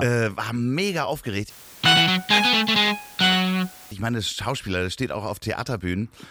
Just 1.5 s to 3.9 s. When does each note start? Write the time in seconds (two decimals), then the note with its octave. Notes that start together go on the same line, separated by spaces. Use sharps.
1.85 E3 F#5
1.97 E3
2.08 F#3
2.30 G#3 G#5
2.45 B3
2.53 A3
2.68 A3
2.76 G#3 G#5
3.21 F#3 F#5